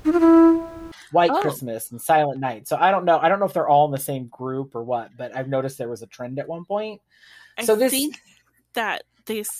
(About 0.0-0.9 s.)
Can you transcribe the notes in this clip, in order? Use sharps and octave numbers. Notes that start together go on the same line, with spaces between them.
D#4
F4
E4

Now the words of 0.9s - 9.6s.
White Oh. Christmas and Silent Night. So I don't know. I don't know if they're all in the same group or what, but I've noticed there was a trend at one point. I So this- think that they